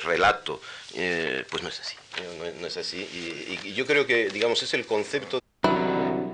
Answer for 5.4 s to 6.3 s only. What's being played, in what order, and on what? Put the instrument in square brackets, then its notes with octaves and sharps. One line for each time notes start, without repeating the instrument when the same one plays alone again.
[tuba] C2 [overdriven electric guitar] D#3 D4 [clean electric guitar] F#3 [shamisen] E4